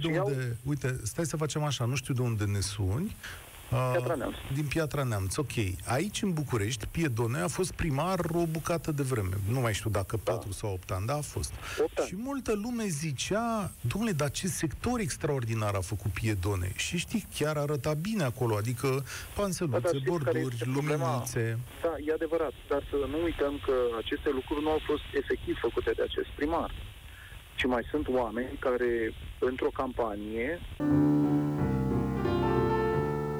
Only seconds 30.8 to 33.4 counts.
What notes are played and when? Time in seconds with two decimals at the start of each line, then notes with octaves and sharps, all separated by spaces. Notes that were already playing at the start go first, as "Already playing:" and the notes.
Already playing: D2 D3 C4 D4
30.90 D2
31.24 D3
31.58 C2
31.91 A#2
32.17 G4
32.25 C2 F4
32.42 A4
32.47 G4
32.57 A#2
32.70 A4
32.92 D2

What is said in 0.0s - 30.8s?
Deci de iau- unde... Uite, stai să facem așa, nu știu de unde ne suni. Uh, Piatra Neamț. Din Piatra Neamț, ok. Aici, în București, Piedone a fost primar o bucată de vreme. Nu mai știu dacă 4 sau 8 ani, dar a fost. Opt ani. Și multă lume zicea, domnule, dar ce sector extraordinar a făcut Piedone. Și știi, chiar arăta bine acolo, adică Da, dar panseluțe, știți care borduri, este problema? luminițe. Da, e adevărat, dar să nu uităm că aceste lucruri nu au fost efectiv făcute de acest primar. Ci mai sunt oameni care, într-o campanie,